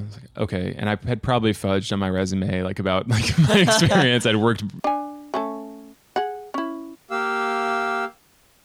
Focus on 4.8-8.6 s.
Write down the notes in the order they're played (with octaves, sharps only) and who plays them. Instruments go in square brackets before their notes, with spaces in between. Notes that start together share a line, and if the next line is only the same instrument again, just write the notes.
[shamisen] D4 G#5
A3 C#4 A4
G#4 F#5
C#4 E4
[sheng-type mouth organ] A#3 G4 F5 E6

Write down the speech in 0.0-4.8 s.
I was like, okay. And I had probably fudged on my resume, like about like my experience. I'd worked